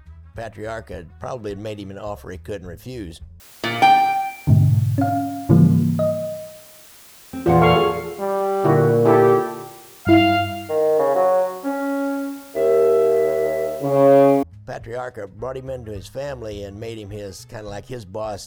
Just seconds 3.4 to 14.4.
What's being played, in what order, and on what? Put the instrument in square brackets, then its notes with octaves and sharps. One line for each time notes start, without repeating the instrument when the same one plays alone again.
[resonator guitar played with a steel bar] A#2
G5
[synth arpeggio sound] G#2 B2 D3
C#4 F5
G#2 C#3 E3 F3 G3 A#3
D#5
[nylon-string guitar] C4
[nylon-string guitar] E2 A#2 F#5 [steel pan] F4
[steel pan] A4 F5 C#6
[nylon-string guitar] G#4
[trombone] G3
[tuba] A#2 [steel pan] D3 E4 F#4
[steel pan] E4 A4 [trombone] G4
[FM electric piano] G2 E4 [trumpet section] F5
[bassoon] D#3
C#3
F#3
[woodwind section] C#4
D#2 E5
[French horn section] C#3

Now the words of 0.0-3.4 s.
Patriarca probably had made him an offer he couldn't refuse.